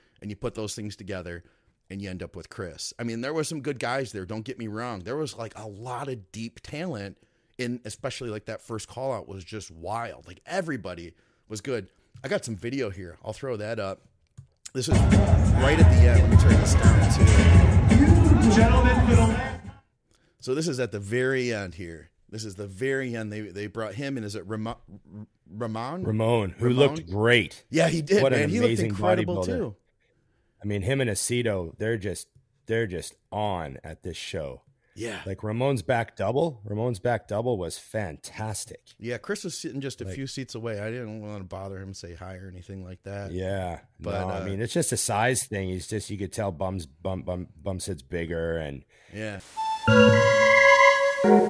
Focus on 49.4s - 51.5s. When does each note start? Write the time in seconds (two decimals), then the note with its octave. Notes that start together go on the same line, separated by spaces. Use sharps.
49.57 A5
49.87 A2 B4 C#5 F6
50.13 B5 C6
51.24 G#3 F#4 A#4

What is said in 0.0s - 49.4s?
and you put those things together and you end up with Chris. I mean, there was some good guys there, don't get me wrong. There was like a lot of deep talent and especially like that first call out was just wild. Like everybody was good. I got some video here. I'll throw that up. This is right at the end. Let me turn this down too. Gentlemen, So this is at the very end here. This is the very end. They they brought him in. Is it Ramon? Ramon? Ramon, who Ramon? looked great. Yeah, he did. What an. He looked amazing incredible bodybuilder. too. I mean, him and Aceto, they're just they're just on at this show. Yeah. Like Ramon's back double, Ramon's back double was fantastic. Yeah, Chris was sitting just a Like- few seats away. I didn't want to bother him, say hi or anything like that. Yeah, But, no, uh, I mean it's just a size thing. He's just you could tell bums bum bum bum sits bigger and Yeah.